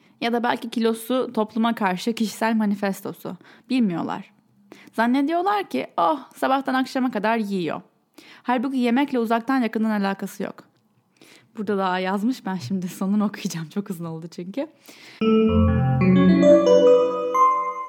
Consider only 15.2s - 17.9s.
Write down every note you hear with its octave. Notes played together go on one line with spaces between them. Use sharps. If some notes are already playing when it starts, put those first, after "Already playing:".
A3
F2
C3
F#3
C#4
E4
D5
B4
D#6
C6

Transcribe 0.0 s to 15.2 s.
Ya da belki kilosu topluma karşı kişisel manifestosu. Bilmiyorlar. Zannediyorlar ki oh sabahtan akşama kadar yiyor. Halbuki yemekle uzaktan yakından alakası yok. Burada daha yazmış ben şimdi sonunu okuyacağım çok uzun oldu çünkü.